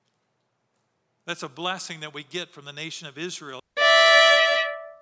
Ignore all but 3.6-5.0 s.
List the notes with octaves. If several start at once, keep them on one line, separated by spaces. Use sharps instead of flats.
D5 E5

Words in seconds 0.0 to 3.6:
that's a blessing that we get from the nation of Israel.